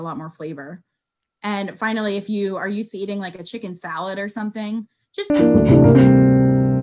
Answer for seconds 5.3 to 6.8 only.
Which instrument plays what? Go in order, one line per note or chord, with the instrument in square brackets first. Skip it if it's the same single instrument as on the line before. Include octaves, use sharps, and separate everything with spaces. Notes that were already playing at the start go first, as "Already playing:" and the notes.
Already playing: [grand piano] D4
[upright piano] E3 A#3
D2
C3 E3 A3 D4
[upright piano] C3 [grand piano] A#3
[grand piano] C4
[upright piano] G3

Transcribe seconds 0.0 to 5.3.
lot more flavor. And finally, if you are used to eating like a chicken salad or something, just